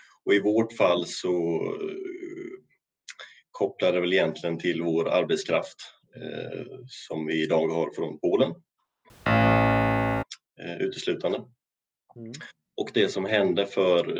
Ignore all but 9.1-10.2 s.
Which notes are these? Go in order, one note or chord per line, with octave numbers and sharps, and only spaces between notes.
A1